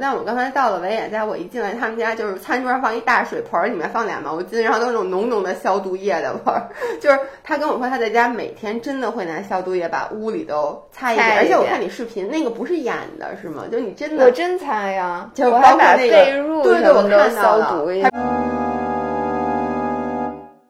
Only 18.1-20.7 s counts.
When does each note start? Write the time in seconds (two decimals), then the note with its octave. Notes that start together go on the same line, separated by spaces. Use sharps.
18.13 D#2 B3 D4 F5 G#5